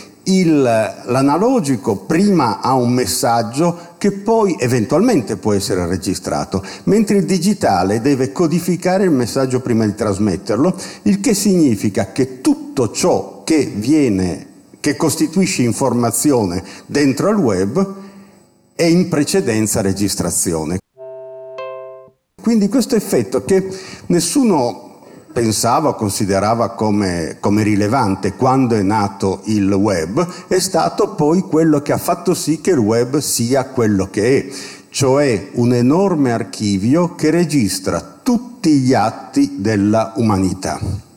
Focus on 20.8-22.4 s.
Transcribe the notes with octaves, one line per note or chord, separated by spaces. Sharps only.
C3
C5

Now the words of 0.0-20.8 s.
il, l'analogico prima ha un messaggio che poi eventualmente può essere registrato, mentre il digitale deve codificare il messaggio prima di trasmetterlo, il che significa che tutto ciò che viene che costituisce informazione dentro al web è in precedenza registrazione.